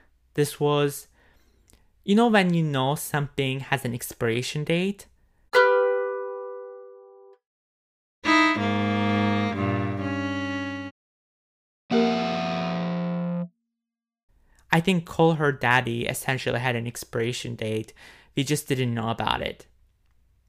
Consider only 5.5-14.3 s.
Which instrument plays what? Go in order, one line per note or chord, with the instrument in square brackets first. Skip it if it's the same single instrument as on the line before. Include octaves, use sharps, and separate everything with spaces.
[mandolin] G4 B4 F6
[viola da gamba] D#4 E4
G#2 A#3
G2 A#2
C#4
[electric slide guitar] F3 E5 F#5 [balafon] A#3 G4 A#4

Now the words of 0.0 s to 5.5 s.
this was, you know, when you know something has an expiration date?